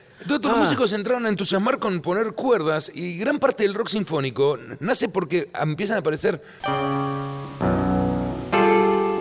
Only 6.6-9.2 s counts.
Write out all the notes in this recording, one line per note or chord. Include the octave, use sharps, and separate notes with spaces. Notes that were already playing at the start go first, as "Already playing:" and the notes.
C#3 D5 G5
B1 F#2 E3
G3 F4 G#4 A4 D5